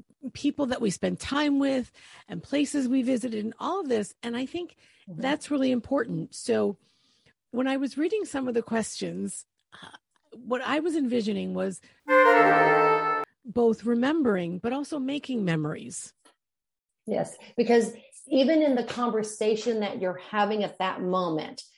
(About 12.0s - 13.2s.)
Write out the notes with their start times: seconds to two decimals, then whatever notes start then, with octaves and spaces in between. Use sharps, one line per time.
12.08 D4 C5
12.24 A#3 A#4
12.34 A4
12.40 D#3 G4
12.54 D#3 A4
12.71 D#3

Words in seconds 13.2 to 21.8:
both remembering but also making memories. Yes, because even in the conversation that you're having at that moment,